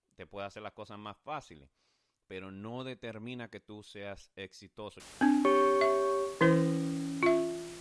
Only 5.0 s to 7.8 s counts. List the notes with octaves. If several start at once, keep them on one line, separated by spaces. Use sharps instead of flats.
C4 D4
G4 C#5 C#6
E5
E3 C#4 E4 C5
F4 E5